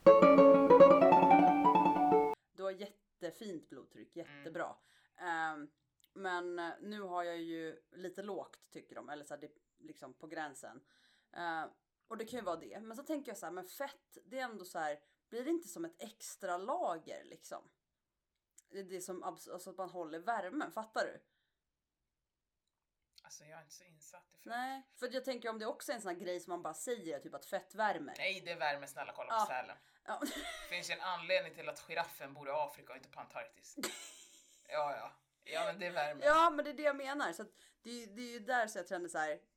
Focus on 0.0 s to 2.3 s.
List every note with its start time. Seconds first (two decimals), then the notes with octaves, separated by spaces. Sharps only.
0.06 A4 C#5
0.22 C#4 D5
0.38 A4 C#5
0.54 C#4
0.70 C#4 B4
0.80 C#5
0.86 C#4 D5
1.01 F#4 E5
1.12 A5
1.17 C#4
1.22 A5
1.30 D4 G5
1.39 F#5
1.47 D4 G5
1.64 A4 B5
1.75 A5
1.80 D4
1.85 A5
1.95 D4 F#5
2.12 A4